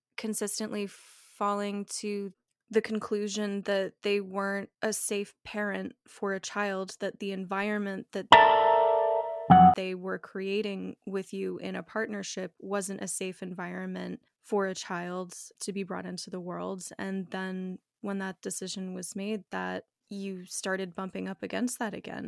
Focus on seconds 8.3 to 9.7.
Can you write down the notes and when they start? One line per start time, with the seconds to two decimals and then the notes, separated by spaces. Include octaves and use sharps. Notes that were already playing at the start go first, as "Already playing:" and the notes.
8.32 A4 A#4 D5 E5 A5 A#5
9.50 F2 F#3 F#5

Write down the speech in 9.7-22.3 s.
they were creating with you in a partnership wasn't a safe environment for a child to be brought into the world. And then when that decision was made, that you started bumping up against that again